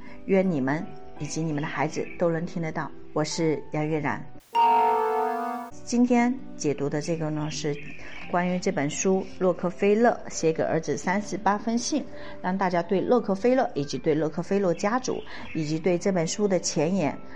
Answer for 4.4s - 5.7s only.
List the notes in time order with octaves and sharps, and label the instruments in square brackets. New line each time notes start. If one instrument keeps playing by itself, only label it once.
[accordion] A#3 B3 [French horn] A4 [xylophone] A#5